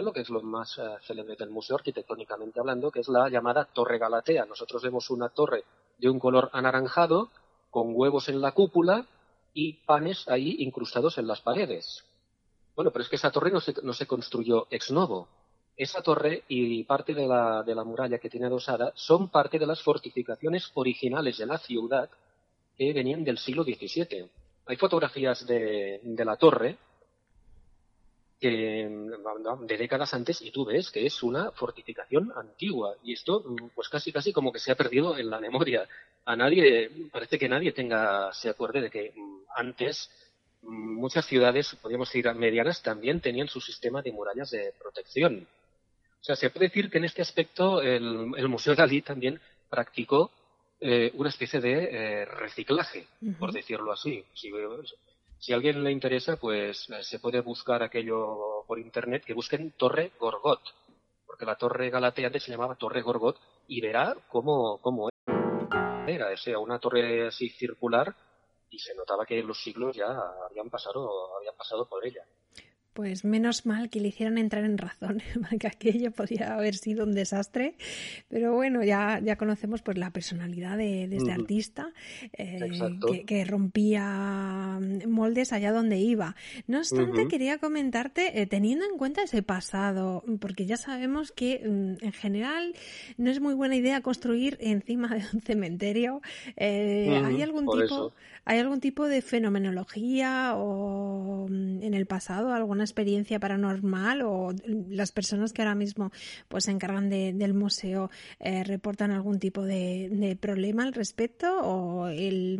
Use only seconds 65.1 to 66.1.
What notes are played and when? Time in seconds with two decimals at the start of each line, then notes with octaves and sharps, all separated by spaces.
65.27 A#2 E3 F#3 G3 A3 B3
65.71 B1 F#4 G#4 G5 F6